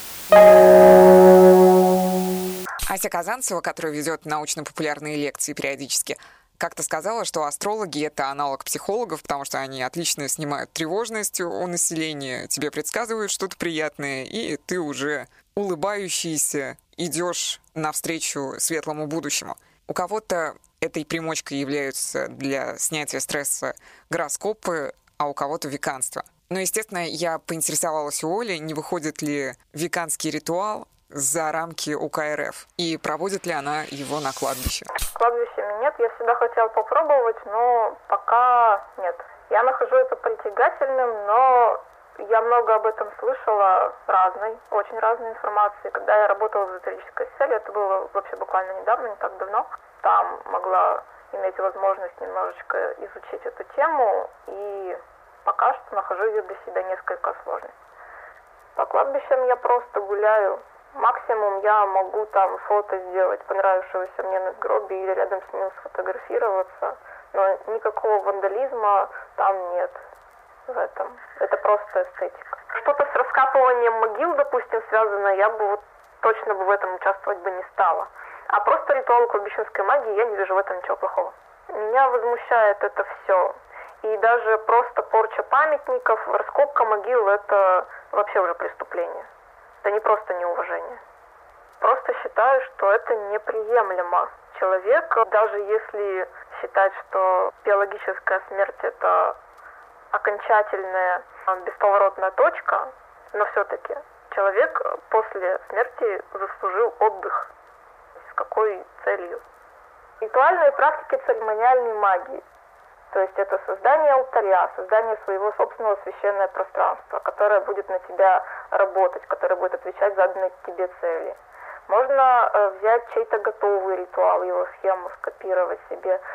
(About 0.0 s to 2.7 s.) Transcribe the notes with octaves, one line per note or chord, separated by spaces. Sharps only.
F#3 D#5 G#5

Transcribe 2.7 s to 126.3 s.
Ася Казанцева, которая ведет научно-популярные лекции периодически, как-то сказала, что астрологи— это аналог психологов, потому что они отлично снимают тревожность у населения, тебе предсказывают что-то приятное, и ты уже улыбающийся идешь навстречу светлому будущему. У кого-то этой примочкой являются для снятия стресса гороскопы, а у кого-то веканство. Но, естественно, я поинтересовалась у Оли, не выходит ли веканский ритуал за рамки УКРФ и проводит ли она его на кладбище. Кладбищами нет, я всегда хотела попробовать, но пока нет. Я нахожу это притягательным, но я много об этом слышала разной, очень разной информации. Когда я работала в эзотерической сфере, это было вообще буквально недавно, не так давно, там могла иметь возможность немножечко изучить эту тему, и пока что нахожу ее для себя несколько сложной. По кладбищам я просто гуляю. Максимум я могу там фото сделать понравившегося мне на гробе или рядом с ним сфотографироваться, но никакого вандализма там нет в этом. Это просто эстетика. Что-то с раскапыванием могил, допустим, связано, я бы вот точно бы в этом участвовать бы не стала. А просто ритуал кладбищенской магии, я не вижу в этом ничего плохого. Меня возмущает это все. И даже просто порча памятников, раскопка могил– это вообще уже преступление. Это не просто неуважение. Просто считаю, что это неприемлемо. Человек, даже если считать, что биологическая смерть– это окончательная бесповоротная точка, но все-таки человек после смерти заслужил отдых. С какой целью? Ритуальные практики церемониальной магии. То есть это создание алтаря, создание своего собственного священного пространства, которое будет на тебя работать, которое будет отвечать заданной тебе цели. Можно э, взять чей-то готовый ритуал, его схему скопировать себе.